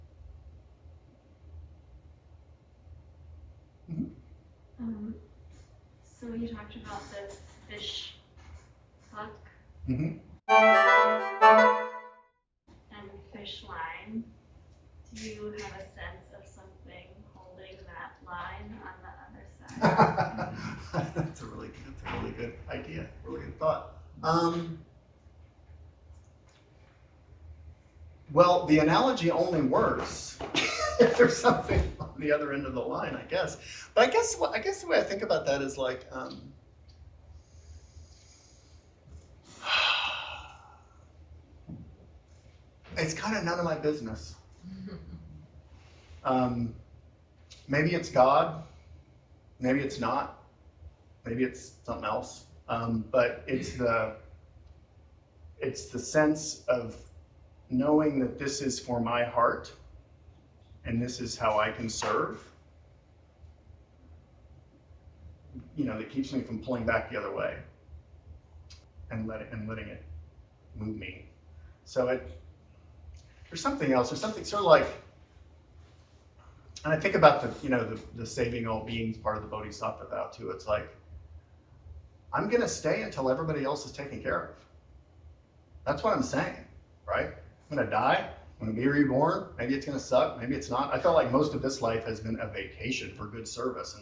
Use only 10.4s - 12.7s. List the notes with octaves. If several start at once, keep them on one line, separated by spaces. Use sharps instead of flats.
A3 G5
E5
G4 D5
B4 E5
A3
G4
A3 A4 D5
B4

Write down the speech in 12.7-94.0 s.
and fish line. Do you have a sense of something holding that line on the other side? that's a really, that's a really good idea, really good thought. Um, well, the analogy only works if there's something on the other end of the line, I guess. But I guess I guess the way I think about that is like, um, it's kind of none of my business. Um, maybe it's God, maybe it's not, maybe it's something else. Um, but it's the it's the sense of knowing that this is for my heart and this is how I can serve. You know, that keeps me from pulling back the other way and let it, and letting it move me. So it there's something else. There's something sort of like and I think about the, you know, the, the saving all beings part of the Bodhisattva vow too. It's like, I'm going to stay until everybody else is taken care of. That's what I'm saying, right? I'm going to die. I'm going to be reborn. Maybe it's going to suck. Maybe it's not. I felt like most of this life has been a vacation for good service in